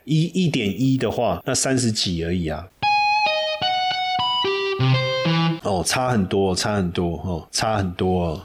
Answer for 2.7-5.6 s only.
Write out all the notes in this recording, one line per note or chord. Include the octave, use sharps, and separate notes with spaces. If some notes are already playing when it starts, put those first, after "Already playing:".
G#5
D#5
F#5
F#5
B5
G4
C3
C5
E3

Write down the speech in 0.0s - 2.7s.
一一点一的话，那三十几而已啊！